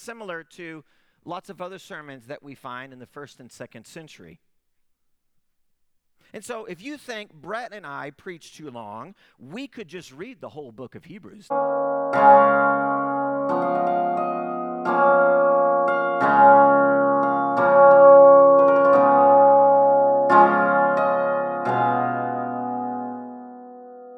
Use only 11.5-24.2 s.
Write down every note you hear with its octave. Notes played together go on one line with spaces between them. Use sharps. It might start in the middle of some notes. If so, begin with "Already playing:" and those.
Already playing: D#3 A#3 C#4 B4 F5
C#3 G#3 C#4 F5
F3 B3 F#5
F5
D#5
F5
D#5
F3 A#3 C#4 F5
F5
C#3 G#3 C#4
F5
C#3 F3 A#3 C#4
C#5
B4
A#4
C#5
F4
C#3 G#3 B3 D#4
F3 G#3 C#4 F4
D#5
B2 G#3 B3 F5